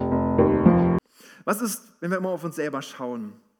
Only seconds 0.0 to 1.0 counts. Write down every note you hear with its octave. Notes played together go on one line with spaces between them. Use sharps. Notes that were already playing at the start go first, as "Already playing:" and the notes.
Already playing: F1
F1
D#2
F3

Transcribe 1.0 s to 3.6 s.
Was ist, wenn wir immer auf uns selber schauen?